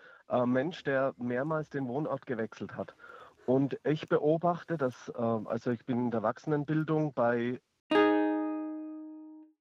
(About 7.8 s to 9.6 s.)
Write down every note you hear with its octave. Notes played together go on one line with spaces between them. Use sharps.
D#4 G#4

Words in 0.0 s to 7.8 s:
äh, Mensch, der mehrmals den Wohnort gewechselt hat. Und ich beobachte, dass, äh, also ich bin in der Erwachsenenbildung bei,